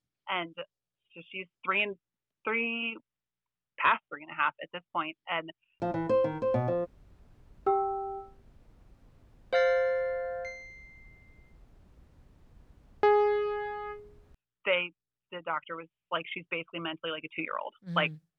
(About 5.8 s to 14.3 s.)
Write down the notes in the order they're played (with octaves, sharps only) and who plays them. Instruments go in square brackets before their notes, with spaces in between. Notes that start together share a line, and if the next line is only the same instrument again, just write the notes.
[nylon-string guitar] F3
E3
C5
D#3
C5
B2
F3
[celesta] G4 G5 E6
[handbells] C5 F5 F6 A6 C7
C7
[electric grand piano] G#4